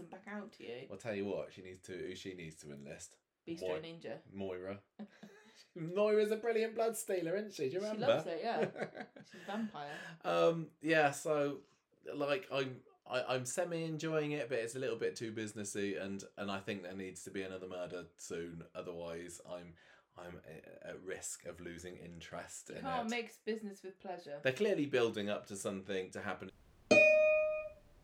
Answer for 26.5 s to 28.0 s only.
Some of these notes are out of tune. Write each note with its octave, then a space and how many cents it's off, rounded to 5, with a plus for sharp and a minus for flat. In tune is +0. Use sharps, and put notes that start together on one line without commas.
D#5 -15